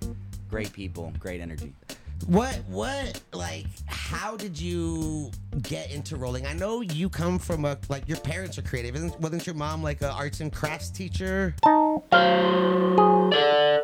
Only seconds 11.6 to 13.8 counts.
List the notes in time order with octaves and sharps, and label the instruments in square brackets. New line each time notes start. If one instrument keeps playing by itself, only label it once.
[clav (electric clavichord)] D#4 A5
[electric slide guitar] F#3 C5 [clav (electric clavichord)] F5
[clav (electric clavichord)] G#4
[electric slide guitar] A4 D5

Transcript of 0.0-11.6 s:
Great people, great energy. What what like how did you get into rolling? I know you come from a like your parents are creative. Isn't wasn't your mom like a arts and crafts teacher?